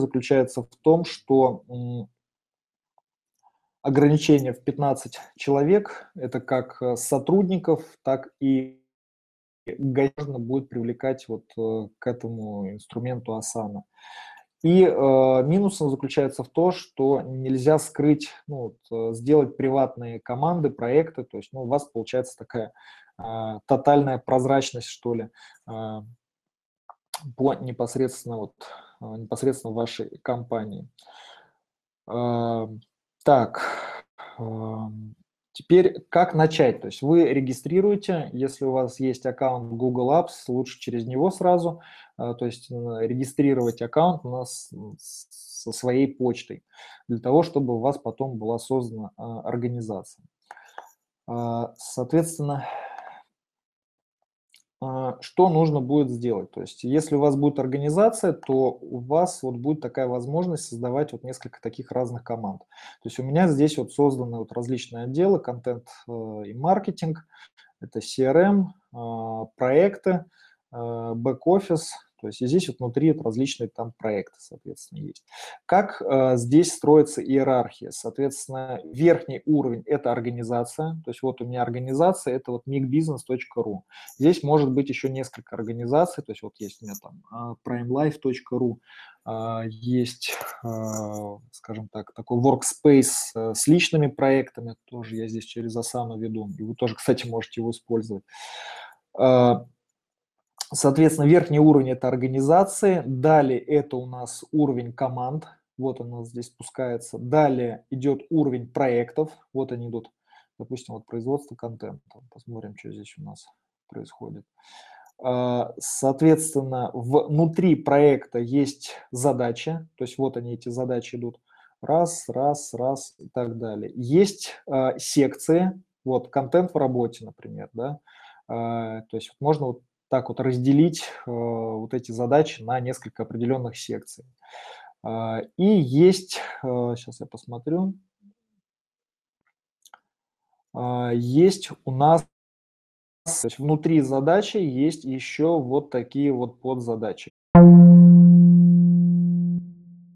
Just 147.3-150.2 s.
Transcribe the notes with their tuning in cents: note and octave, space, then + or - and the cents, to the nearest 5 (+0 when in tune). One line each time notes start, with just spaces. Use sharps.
F3 -5